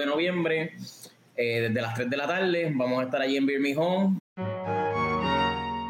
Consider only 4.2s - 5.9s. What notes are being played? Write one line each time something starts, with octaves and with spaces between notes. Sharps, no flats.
G#2 F#3
G#2 D#3 F#3 G#5
D#2 D#3 F#3 C#6
D#2 C#3 F#3 A#5